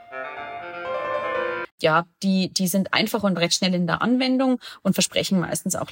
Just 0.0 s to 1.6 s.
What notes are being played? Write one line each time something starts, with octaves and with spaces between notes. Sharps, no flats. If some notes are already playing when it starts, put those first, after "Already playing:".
Already playing: F5
C3
D3
D3 F5
F3
F3
G3 C5
E3 D5
C5
D3
D5
E3 C5
F3 B4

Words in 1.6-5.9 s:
Ja, die, die sind einfach und recht schnell in der Anwendung und versprechen meistens auch